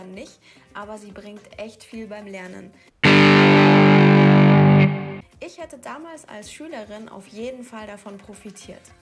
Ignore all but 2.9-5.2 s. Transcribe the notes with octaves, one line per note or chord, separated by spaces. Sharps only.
D3 G3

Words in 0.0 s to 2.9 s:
nicht, aber sie bringt echt viel beim Lernen.